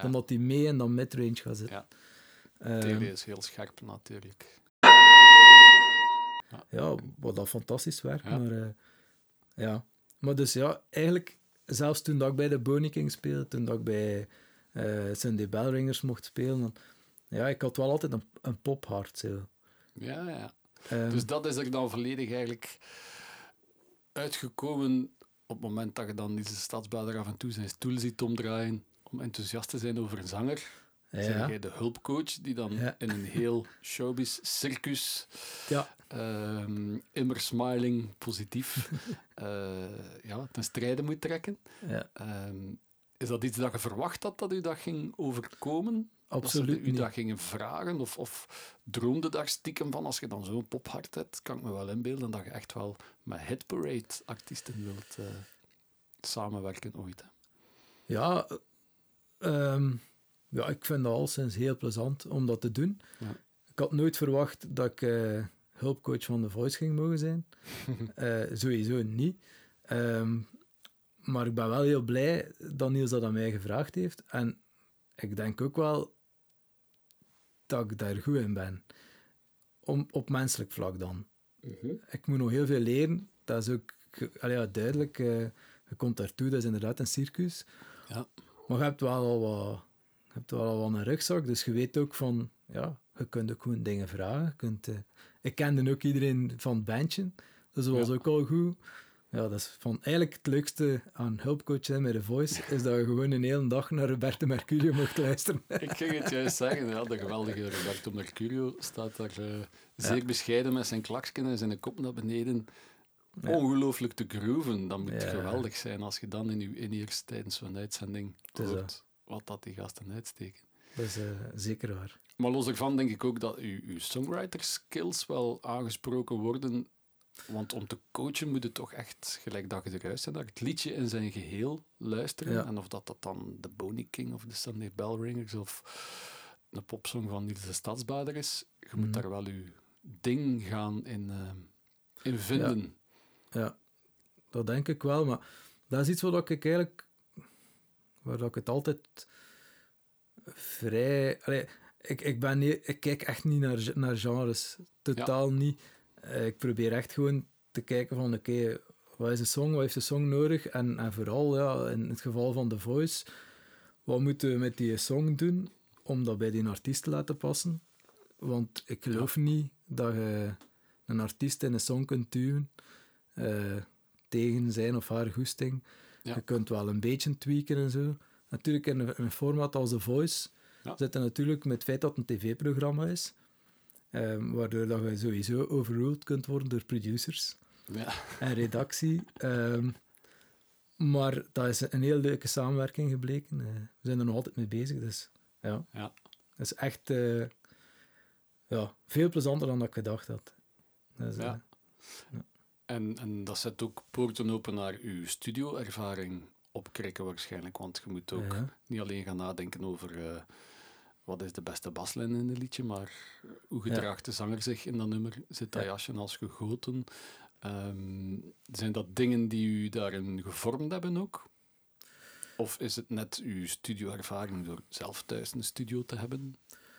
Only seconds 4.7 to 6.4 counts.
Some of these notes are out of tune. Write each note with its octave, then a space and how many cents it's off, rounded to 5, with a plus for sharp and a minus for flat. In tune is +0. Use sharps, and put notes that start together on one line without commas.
A#5 +40